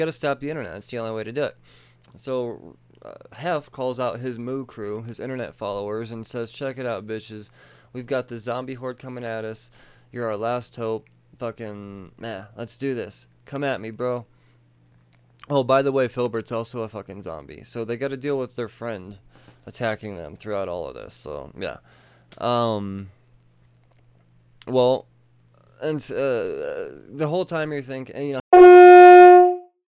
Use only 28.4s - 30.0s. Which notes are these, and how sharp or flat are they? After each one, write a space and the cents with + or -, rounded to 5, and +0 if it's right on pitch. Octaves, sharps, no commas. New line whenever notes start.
F4 +45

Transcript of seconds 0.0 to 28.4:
got to stop the internet. It's the only way to do it. So uh, Hef calls out his Moo crew, his internet followers, and says, "Check it out, bitches. We've got the zombie horde coming at us. You're our last hope. Fucking man, let's do this. Come at me, bro." Oh, by the way, Filburt's also a fucking zombie, so they got to deal with their friend attacking them throughout all of this. So yeah, um, well, and uh, the whole time you're thinking, you know,